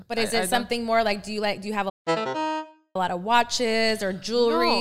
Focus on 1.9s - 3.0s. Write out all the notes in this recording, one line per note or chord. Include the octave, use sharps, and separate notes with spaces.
E3
A3
C3
D#4